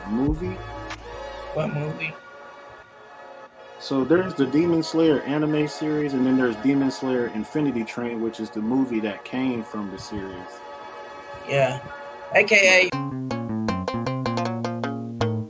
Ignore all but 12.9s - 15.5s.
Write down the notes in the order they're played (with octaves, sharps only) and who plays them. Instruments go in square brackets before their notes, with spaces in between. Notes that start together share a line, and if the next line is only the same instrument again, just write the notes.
[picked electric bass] C#3 [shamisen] C4
[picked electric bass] C3
[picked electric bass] A#2 [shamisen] C#4
[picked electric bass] A2
[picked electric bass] F#2 [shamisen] C4
[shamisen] C4
[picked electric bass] A#2
[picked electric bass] C3 [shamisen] C4
[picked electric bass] A#2 [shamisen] C4
[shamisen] F3
F#3
F3
C#3
[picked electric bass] A2 [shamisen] D#3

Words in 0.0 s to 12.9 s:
movie? What movie? So there's the Demon Slayer anime series, and then there's Demon Slayer Infinity Train, which is the movie that came from the series. Yeah. AKA